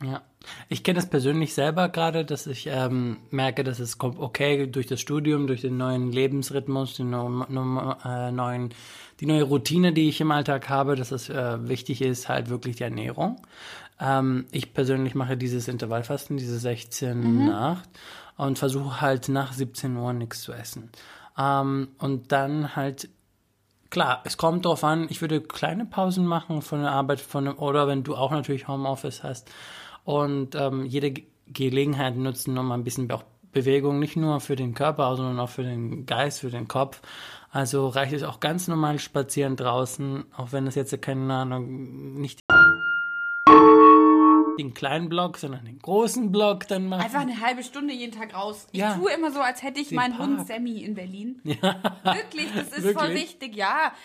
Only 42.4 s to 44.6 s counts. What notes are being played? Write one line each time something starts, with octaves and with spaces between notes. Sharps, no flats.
F6
D#4 A4 C#6